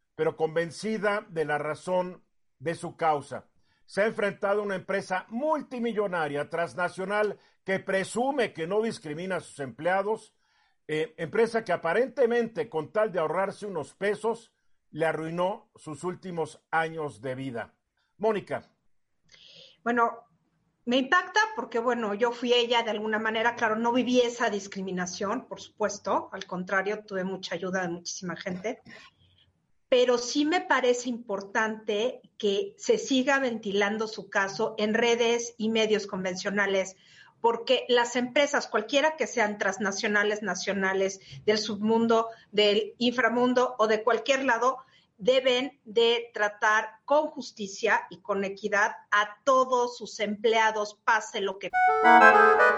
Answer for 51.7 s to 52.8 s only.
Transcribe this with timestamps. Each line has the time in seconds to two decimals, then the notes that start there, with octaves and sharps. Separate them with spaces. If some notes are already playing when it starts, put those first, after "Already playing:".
51.74 F#5
51.88 A4
52.04 A#3 E4 F#5 B5
52.21 A3 C5 G#5 E6
52.33 G#4 A4
52.59 B4 D5 D#5